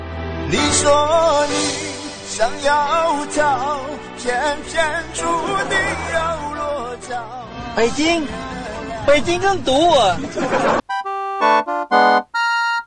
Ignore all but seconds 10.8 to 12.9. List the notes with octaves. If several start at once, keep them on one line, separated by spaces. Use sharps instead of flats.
G5 B5
G4
A3 D4 B4 A5 C#6
D4 F4
G#3 B3 D4 F#5 C6
A#5 F6